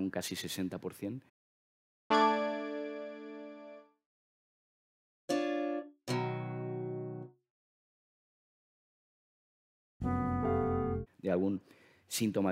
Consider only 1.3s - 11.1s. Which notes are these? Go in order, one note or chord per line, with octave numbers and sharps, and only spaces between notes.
A3 D4 D5 D6 G#6 D7
D4 F4 C#5
B2 D#3 F#3
F1 F#2 B3
A3 G4 F5